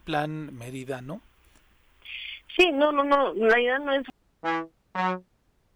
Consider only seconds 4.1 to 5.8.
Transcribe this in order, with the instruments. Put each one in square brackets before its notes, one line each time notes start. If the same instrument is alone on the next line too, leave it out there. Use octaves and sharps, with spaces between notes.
[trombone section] E3
F#3